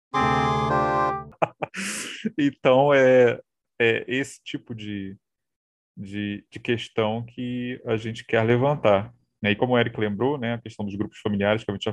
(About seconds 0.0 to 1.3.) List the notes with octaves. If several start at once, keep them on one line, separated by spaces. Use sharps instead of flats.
D2 C3 C4 G#4 C6 D6
D4 F4 G4 C5